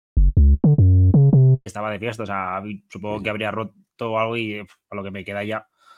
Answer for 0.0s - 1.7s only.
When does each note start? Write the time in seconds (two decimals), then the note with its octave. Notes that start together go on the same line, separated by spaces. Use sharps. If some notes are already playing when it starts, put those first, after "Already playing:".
0.17 F#1
0.37 C#2
0.64 D3
0.78 F#2
1.14 C#3
1.33 C3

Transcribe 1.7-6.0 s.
estaba de fiesta. O sea, supongo que habría roto algo y pf, a lo que me queda ya